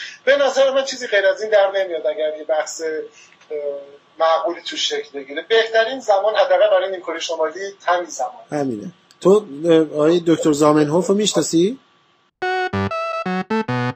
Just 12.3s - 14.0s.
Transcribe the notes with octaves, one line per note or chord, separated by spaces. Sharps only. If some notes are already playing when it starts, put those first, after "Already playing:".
F#4
G2
E5
E5
F#3
A3
B2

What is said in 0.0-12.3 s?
به نظر من چیزی غیر از این در نمیاد اگر یه بحث معقولی توش شکل بگیره. بهترین زمان حداقل برای نیمکره شمالی همین زمان. همینه. تو آقای دکتر زامنهوف رو می‌شناسی؟